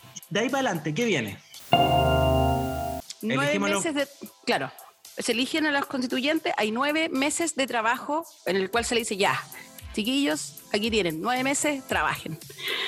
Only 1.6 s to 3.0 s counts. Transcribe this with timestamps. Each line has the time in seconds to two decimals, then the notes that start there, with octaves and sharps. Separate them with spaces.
1.73 D#2 C3 F5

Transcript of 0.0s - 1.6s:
De ahí para adelante, ¿qué viene?